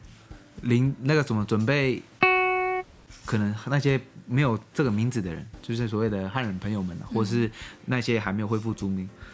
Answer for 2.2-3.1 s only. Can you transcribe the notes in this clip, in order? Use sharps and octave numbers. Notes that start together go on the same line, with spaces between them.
F#4